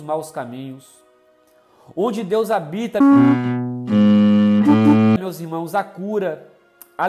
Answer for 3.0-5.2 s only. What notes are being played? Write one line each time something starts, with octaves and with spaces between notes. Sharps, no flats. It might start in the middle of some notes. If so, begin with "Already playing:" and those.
Already playing: C#4
B2
G#2
A2 D4
D4